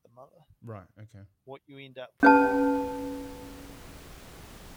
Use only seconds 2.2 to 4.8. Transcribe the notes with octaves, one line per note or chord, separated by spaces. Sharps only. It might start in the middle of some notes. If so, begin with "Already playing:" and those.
C#4 B4 A5